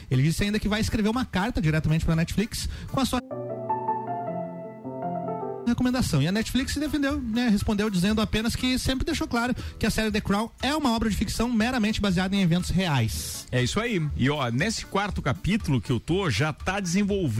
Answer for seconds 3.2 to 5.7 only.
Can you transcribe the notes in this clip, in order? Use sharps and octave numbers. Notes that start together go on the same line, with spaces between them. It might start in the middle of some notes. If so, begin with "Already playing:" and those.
Already playing: C4
B2 D5
A3 E5
B2 A5
A3 A5
C3 F5
F3 E5
C3
A3
C3
F3 F5
E5
C3
A4
B3 G4